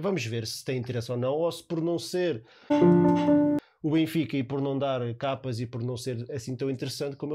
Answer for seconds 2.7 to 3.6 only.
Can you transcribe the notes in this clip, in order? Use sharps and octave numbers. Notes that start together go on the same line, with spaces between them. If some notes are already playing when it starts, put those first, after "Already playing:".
Already playing: D4
F3
D4
D4